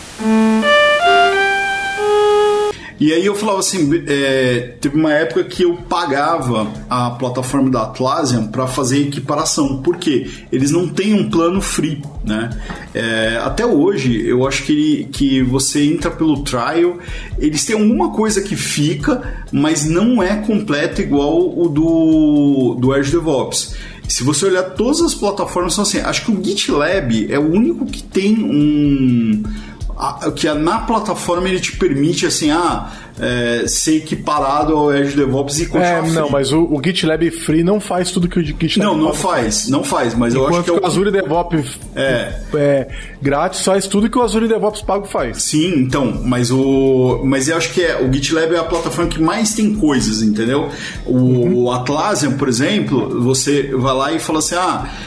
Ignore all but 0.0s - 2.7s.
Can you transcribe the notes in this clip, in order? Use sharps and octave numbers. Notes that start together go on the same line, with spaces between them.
A3
D5
G4 F5
G5
G#4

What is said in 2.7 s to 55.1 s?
E aí eu falava assim, é, teve uma época que eu pagava a plataforma da Atlassian para fazer equiparação, porque eles não têm um plano free, né? É, até hoje, eu acho que, que você entra pelo trial, eles têm alguma coisa que fica, mas não é completo igual o do, do Azure DevOps. Se você olhar todas as plataformas, são assim, acho que o GitLab é o único que tem um que na plataforma ele te permite assim, ah, é, ser equiparado ao Azure DevOps e continuar é, Não, mas o, o, GitLab Free não faz tudo que o GitLab Não, não faz, não faz, mas Enquanto eu acho que, é o... o Azure DevOps é. é grátis faz tudo que o Azure DevOps pago faz. Sim, então, mas o mas eu acho que é, o GitLab é a plataforma que mais tem coisas, entendeu? O, uhum. o Atlassian, por exemplo, você vai lá e fala assim: "Ah,